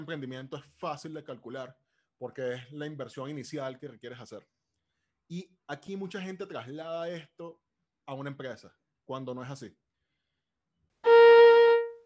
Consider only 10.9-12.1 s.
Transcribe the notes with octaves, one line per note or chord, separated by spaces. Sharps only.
A#4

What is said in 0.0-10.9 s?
emprendimiento es fácil de calcular porque es la inversión inicial que requieres hacer. Y aquí mucha gente traslada esto a una empresa, cuando no es así